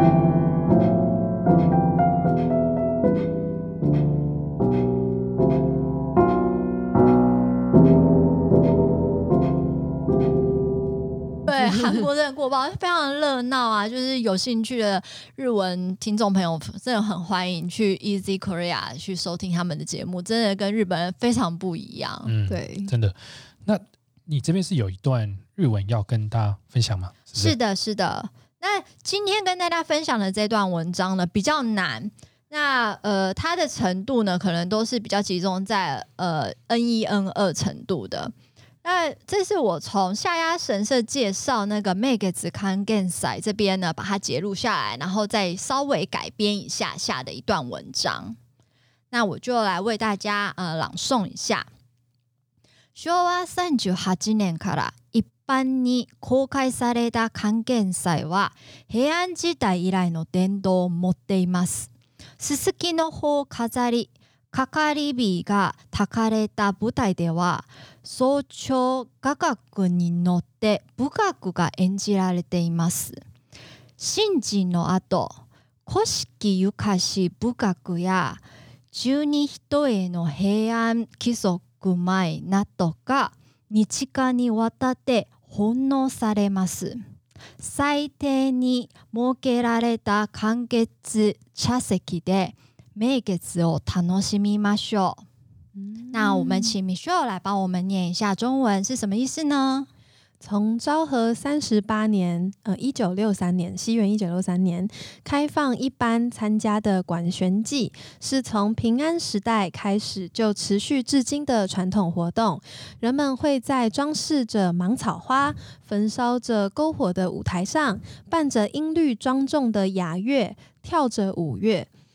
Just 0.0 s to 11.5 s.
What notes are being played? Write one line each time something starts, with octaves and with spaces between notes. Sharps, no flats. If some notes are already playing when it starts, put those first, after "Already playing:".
Already playing: G1 F2 E3 G5
B1 A2 F3
G1 F2 E3 F5
G5
F5
E2 B2 F5
E5
E5
A1 G2 E3 B4
E1 D2 D3 F3
B1 B2 G4
D2 C3 F3
B1 B2 F4
B1 B2
F1 E2 C3 E3
F1 E2 C3
D2 C3 F3 F4
E1 D2 C3 F3 G4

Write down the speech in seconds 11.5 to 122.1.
对，韩国真的过爆，非常热闹啊！就是有兴趣的 日文听众朋友，真的很欢迎去 Easy Korea 去收听他们的节目，真的跟日本人非常不一样。嗯，，对，真的。那你这边是有一段日文要跟大家分享吗？是是是的，是的。那今天跟大家分享的这段文章呢，比较难。那呃，它的程度呢，可能都是比较集中在呃 N 一 N 二程度的。那这是我从下鸭神社介绍那个 Meg 子康 Gensai 这边呢，把它截录下来，然后再稍微改编一下下的一段文章。那我就来为大家呃朗诵一下。昭和38年から一般に公開された還元祭は 平安時代以来の伝統を持っています。すすきの穂を飾り、かかり火が焚かれた舞台では、早朝雅楽に乗って舞楽が演じられています。神事の後、古式ゆかし舞楽や十二人への平安規則舞などが日間にわたって奉納されます。最低に設けられた完結茶席で名月を楽しみましょう。那我们请 Michelle 来帮我们念一下中文是什么意思呢？从昭和三十八年，呃，一九六三年，西元一九六三年开放一般参加的管弦祭，是从平安时代开始就持续至今的传统活动。人们会在装饰着芒草花、焚烧着篝火的舞台上，伴着音律庄重的雅乐，跳着舞乐。